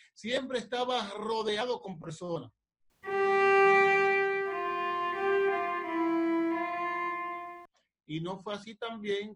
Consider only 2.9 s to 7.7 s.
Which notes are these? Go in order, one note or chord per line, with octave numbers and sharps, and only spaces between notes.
G4
F4
G4
F4
E4
F4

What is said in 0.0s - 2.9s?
Siempre estaba rodeado con personas.